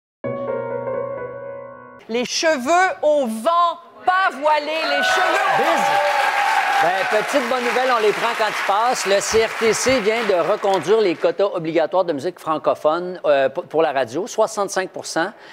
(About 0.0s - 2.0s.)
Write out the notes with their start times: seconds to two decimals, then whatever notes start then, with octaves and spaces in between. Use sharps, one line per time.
0.24 B2 B4 C#5
0.47 A#4 C5
0.70 B4 C#5
0.87 C5
0.94 B4 C#5
1.17 B4 C#5